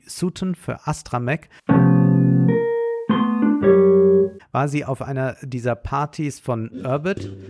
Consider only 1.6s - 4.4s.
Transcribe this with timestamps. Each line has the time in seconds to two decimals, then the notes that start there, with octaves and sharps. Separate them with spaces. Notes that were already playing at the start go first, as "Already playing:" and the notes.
1.69 C3 F3 A3 B3 C#4
2.48 A#4
3.09 A3 B3 C6
3.42 D4
3.61 F#2 G3 C#5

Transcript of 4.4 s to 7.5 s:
War sie auf einer dieser Partys von Urbit